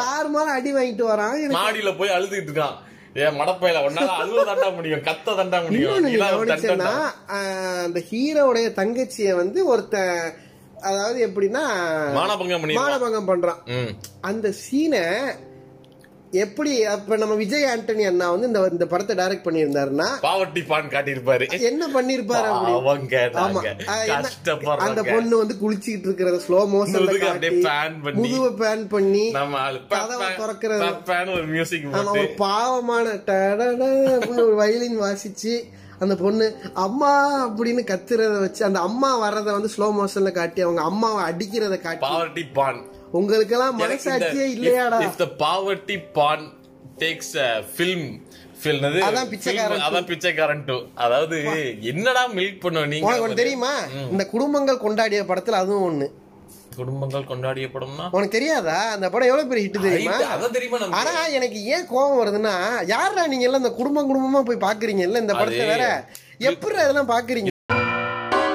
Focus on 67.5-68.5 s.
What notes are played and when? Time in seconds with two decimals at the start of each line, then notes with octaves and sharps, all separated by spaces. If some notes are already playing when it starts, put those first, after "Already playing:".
67.70 A#1 B4 E6 F6 D7
68.32 D#4 G4 C#5 F#5 B5 C6